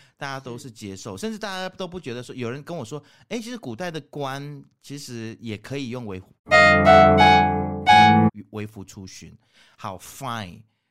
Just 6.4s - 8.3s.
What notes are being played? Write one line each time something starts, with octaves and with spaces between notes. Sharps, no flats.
F2 D3 G3 D#5 F5
E5 F#5
F#5 G#5
G#2 E3 A3 F#5 G#5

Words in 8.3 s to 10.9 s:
微服出巡，好 fine，